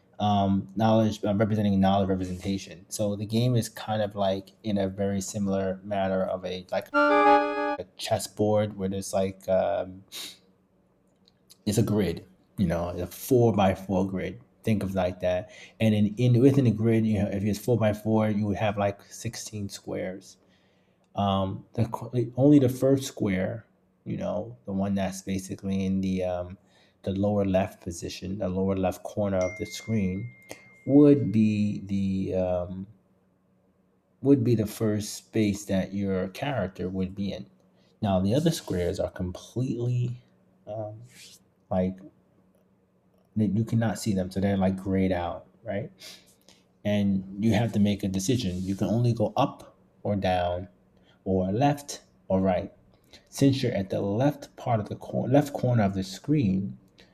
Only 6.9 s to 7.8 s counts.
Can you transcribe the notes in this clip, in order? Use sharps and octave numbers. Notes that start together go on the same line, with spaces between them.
D4 F6
G#4 D6
D4 G#5
G#4
D4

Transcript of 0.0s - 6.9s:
um, knowledge uh, representing knowledge representation. So the game is kind of like in a very similar manner of a like